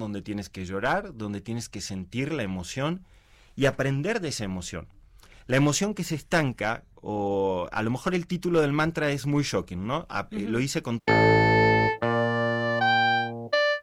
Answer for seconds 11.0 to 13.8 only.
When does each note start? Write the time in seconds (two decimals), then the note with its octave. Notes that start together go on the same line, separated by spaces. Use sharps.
11.08 A1 A4
12.02 A#2 D5
12.81 G5
13.53 D5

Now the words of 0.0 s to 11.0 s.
donde tienes que llorar, donde tienes que sentir la emoción y aprender de esa emoción. La emoción que se estanca, o a lo mejor el título del mantra es muy shocking, ¿no? A- eh, Lo hice con